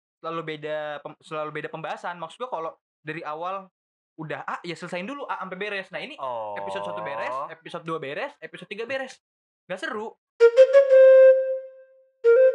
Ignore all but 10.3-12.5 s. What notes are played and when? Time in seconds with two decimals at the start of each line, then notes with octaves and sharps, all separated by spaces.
10.41 A#4
10.57 C5
10.73 C#5
10.90 C5
12.24 A#4
12.36 C5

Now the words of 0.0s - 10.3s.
selalu beda selalu beda pembahasan. Maksud gue kalau dari awal udah A ya selesain dulu A sampai beres. Nah, ini Oh. episode 1 beres, episode 2 beres, episode 3 beres. Gak seru.